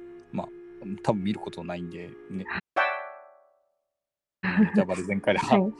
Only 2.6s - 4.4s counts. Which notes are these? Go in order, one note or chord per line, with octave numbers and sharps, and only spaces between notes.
C#5 D5 E5 F#5 G5 A5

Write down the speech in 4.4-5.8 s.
ネタバレ全開でははい。